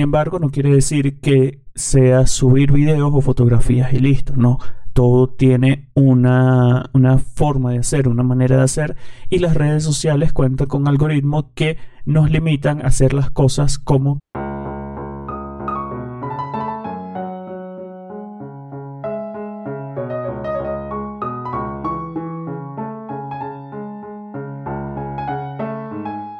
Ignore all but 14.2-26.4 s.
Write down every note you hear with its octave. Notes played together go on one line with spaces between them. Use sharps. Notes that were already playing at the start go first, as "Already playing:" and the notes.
C#2
C#2
C#2
C#2 D#6
C#2
D#6
C#6
B2
C#3 B5
A5
B5
A3 A5
B5
A5
F#2 G#5
F#3 F#5
F#3
F#3
G#3
C#3
C#3
G#3 E5
G#3
C#3
B2 C#5
D#5
C#2 C#5
D#5
C#5
C#2 D#5
G#3 C#6
B2 D#6
B5
C#2 C#6
E3 C#6
E3
C#3
A3 A5
C#3 G#5
G#5
C#3 A5
G#3
G#3
C#3
C#2 A5
C#3 G#5
G#5
C#3 F#5
A3 E5
G#2
G#5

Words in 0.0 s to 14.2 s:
embargo, no quiere decir que sea subir videos o fotografías y listo. No, todo tiene una, una, forma de hacer, una manera de hacer, y las redes sociales cuentan con algoritmos que nos limitan a hacer las cosas como